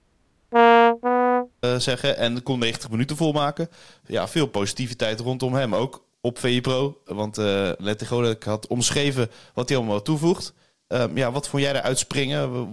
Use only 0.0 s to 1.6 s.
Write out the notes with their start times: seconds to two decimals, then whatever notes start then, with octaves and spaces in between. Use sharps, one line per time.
0.54 A#3
1.04 B3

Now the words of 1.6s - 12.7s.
zeggen. En kon 90 minuten volmaken. Ja, veel positiviteit rondom hem. Ook op VI Pro. Want uh, Letty had omschreven wat hij allemaal toevoegt. Um, ja, wat vond jij eruit springen?